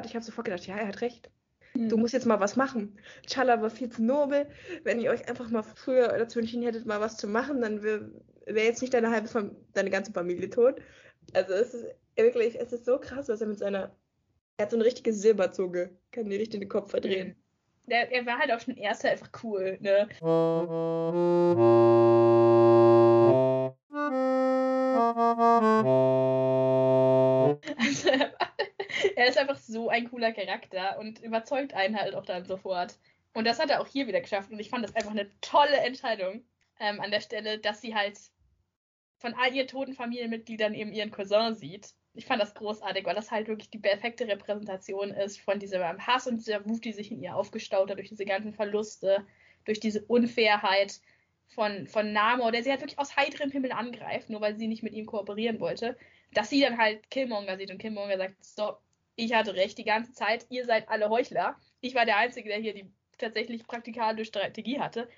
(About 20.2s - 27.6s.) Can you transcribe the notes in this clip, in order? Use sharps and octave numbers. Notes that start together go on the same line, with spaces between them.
E3
F3
E3
F3
A#2
C3
D4
C4
A#3
A#3
A#3
A3
C3
D3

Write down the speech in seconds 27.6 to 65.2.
Also er ist einfach so ein cooler Charakter und überzeugt einen halt auch dann sofort. Und das hat er auch hier wieder geschafft. Und ich fand das einfach eine tolle Entscheidung ähm, an der Stelle, dass sie halt von all ihren toten Familienmitgliedern eben ihren Cousin sieht. Ich fand das großartig, weil das halt wirklich die perfekte Repräsentation ist von diesem Hass und dieser Wut, die sich in ihr aufgestaut hat durch diese ganzen Verluste, durch diese Unfairheit von, von Namor, der sie halt wirklich aus heiterem Himmel angreift, nur weil sie nicht mit ihm kooperieren wollte, dass sie dann halt Killmonger sieht und Killmonger sagt, stopp, ich hatte recht die ganze Zeit, ihr seid alle Heuchler. Ich war der Einzige, der hier die tatsächlich praktikale Strategie hatte.